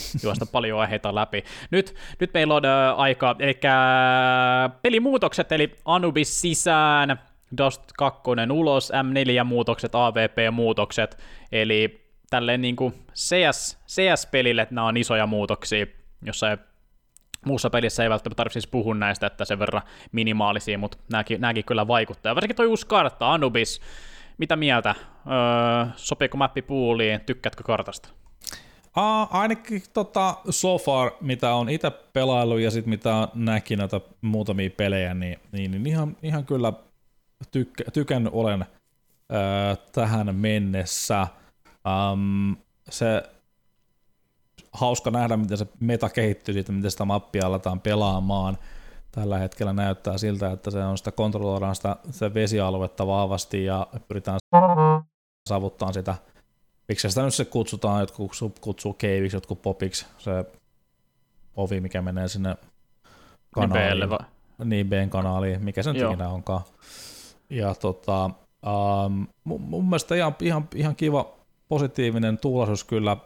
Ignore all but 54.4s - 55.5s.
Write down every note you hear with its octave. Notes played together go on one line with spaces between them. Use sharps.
F3
F#3
F3
D#3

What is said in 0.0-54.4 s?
juosta paljon aiheita läpi. Nyt, nyt meillä on äh, aika, eli pelimuutokset, eli Anubis sisään, Dust 2 ulos, M4-muutokset, AVP-muutokset, eli tälleen niin kuin CS, CS-pelille nämä on isoja muutoksia, jossa ei muussa pelissä ei välttämättä tarvitse siis puhua näistä, että sen verran minimaalisia, mutta nämäkin, nämäkin kyllä vaikuttaa. Varsinkin tuo uusi kartta, Anubis, mitä mieltä? Öö, sopiiko mappi puuliin? Tykkäätkö kartasta? Uh, ainakin tota, so far, mitä on itse pelaillut ja sitten mitä näki näitä muutamia pelejä, niin, niin, niin ihan, ihan kyllä tykkä, tykännyt olen uh, tähän mennessä. Um, se hauska nähdä, miten se meta kehittyy siitä, miten sitä mappia aletaan pelaamaan. Tällä hetkellä näyttää siltä, että se on sitä kontrolloidaan sitä, sitä vesialuetta vahvasti ja pyritään